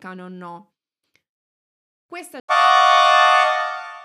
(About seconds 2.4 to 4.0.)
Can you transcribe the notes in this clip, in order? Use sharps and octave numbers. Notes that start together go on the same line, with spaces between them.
D#5 F5 F#5 A5 C#6 D6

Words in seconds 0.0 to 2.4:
cane o no. Questa